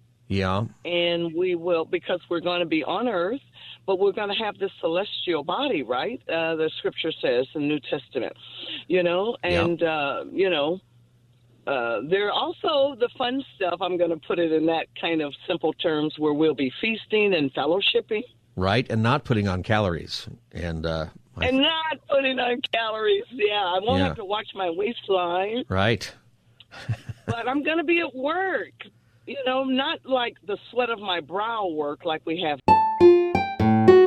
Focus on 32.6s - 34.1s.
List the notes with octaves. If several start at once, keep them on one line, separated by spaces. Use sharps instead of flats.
A5
F4
G5
A2
F#4